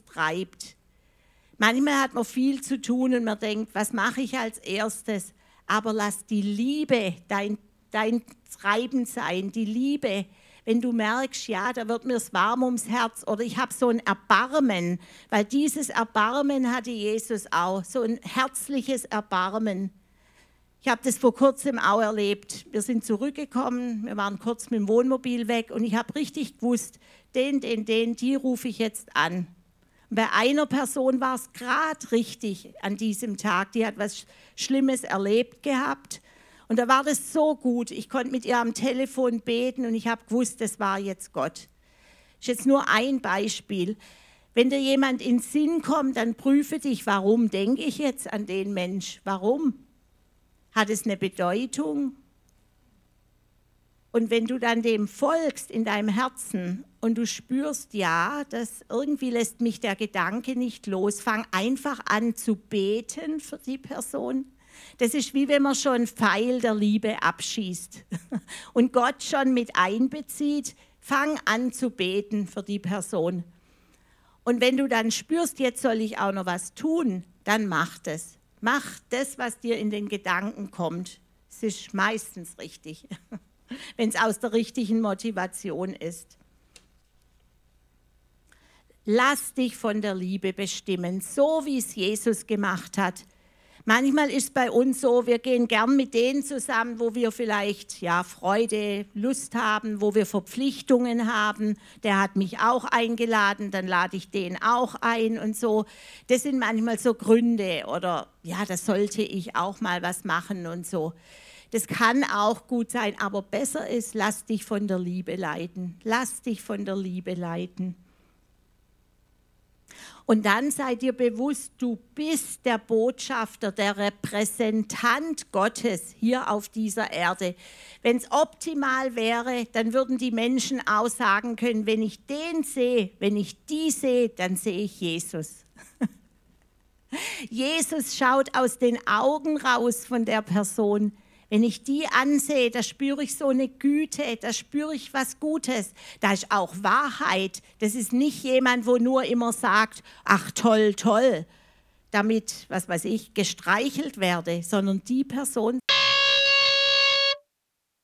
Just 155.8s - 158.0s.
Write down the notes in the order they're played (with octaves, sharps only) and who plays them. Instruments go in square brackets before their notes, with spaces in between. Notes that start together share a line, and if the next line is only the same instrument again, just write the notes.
[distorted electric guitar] C#5 C6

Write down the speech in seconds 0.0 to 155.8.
treibt. Manchmal hat man viel zu tun und man denkt, was mache ich als erstes? Aber lass die Liebe dein, dein Treiben sein, die Liebe. Wenn du merkst, ja, da wird mir es warm ums Herz oder ich habe so ein Erbarmen, weil dieses Erbarmen hatte Jesus auch, so ein herzliches Erbarmen. Ich habe das vor kurzem auch erlebt. Wir sind zurückgekommen, wir waren kurz mit dem Wohnmobil weg und ich habe richtig gewusst, den, den, den, die rufe ich jetzt an. Bei einer Person war es gerade richtig an diesem Tag. Die hat was Schlimmes erlebt gehabt. Und da war das so gut. Ich konnte mit ihr am Telefon beten und ich habe gewusst, das war jetzt Gott. Das ist jetzt nur ein Beispiel. Wenn dir jemand in Sinn kommt, dann prüfe dich, warum denke ich jetzt an den Mensch? Warum? Hat es eine Bedeutung? Und wenn du dann dem folgst in deinem Herzen und du spürst, ja, das irgendwie lässt mich der Gedanke nicht los, fang einfach an zu beten für die Person. Das ist wie wenn man schon Pfeil der Liebe abschießt und Gott schon mit einbezieht. Fang an zu beten für die Person. Und wenn du dann spürst, jetzt soll ich auch noch was tun, dann mach das. Mach das, was dir in den Gedanken kommt. Es ist meistens richtig. wenn es aus der richtigen Motivation ist. Lass dich von der Liebe bestimmen, so wie es Jesus gemacht hat. Manchmal ist es bei uns so, wir gehen gern mit denen zusammen, wo wir vielleicht ja Freude, Lust haben, wo wir Verpflichtungen haben. Der hat mich auch eingeladen, dann lade ich den auch ein und so. Das sind manchmal so Gründe oder ja, da sollte ich auch mal was machen und so. Das kann auch gut sein, aber besser ist, lass dich von der Liebe leiten. Lass dich von der Liebe leiten. Und dann sei dir bewusst, du bist der Botschafter, der Repräsentant Gottes hier auf dieser Erde. Wenn es optimal wäre, dann würden die Menschen auch sagen können, wenn ich den sehe, wenn ich die sehe, dann sehe ich Jesus. Jesus schaut aus den Augen raus von der Person. Wenn ich die ansehe, da spüre ich so eine Güte, da spüre ich was Gutes. Da ist auch Wahrheit. Das ist nicht jemand, wo nur immer sagt, ach toll, toll, damit, was weiß ich, gestreichelt werde, sondern die Person